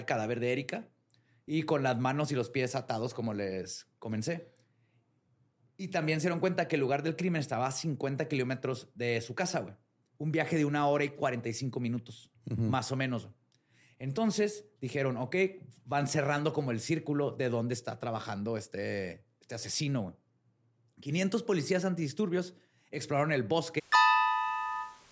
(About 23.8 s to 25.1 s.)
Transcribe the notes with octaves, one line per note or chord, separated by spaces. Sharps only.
A5 B5 D#6 A6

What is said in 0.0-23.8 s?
cadáver de Erika y con las manos y los pies atados, como les comencé. Y también se dieron cuenta que el lugar del crimen estaba a 50 kilómetros de su casa, güey. Un viaje de una hora y 45 minutos, más o menos. Entonces dijeron, ok, van cerrando como el círculo de dónde está trabajando este, este asesino. güey. 500 policías antidisturbios exploraron el bosque